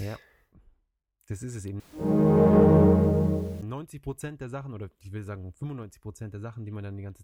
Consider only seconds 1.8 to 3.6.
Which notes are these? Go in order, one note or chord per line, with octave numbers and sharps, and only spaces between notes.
F2 D#3 F#3 G#3